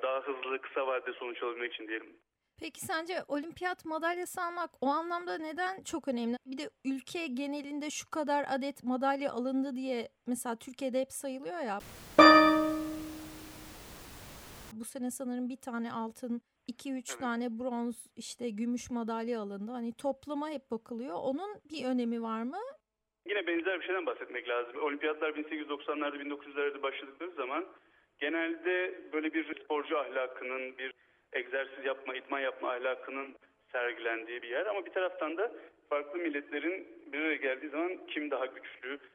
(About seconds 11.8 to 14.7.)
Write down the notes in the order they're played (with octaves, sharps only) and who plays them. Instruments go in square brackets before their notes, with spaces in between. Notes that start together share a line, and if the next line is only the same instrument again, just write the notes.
[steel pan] D#4 D5 D#5 D6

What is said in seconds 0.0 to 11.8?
Daha hızlı, kısa vadede sonuç alabilmek için diyelim. Peki sence olimpiyat madalyası almak o anlamda neden çok önemli? Bir de ülke genelinde şu kadar adet madalya alındı diye mesela Türkiye'de hep sayılıyor ya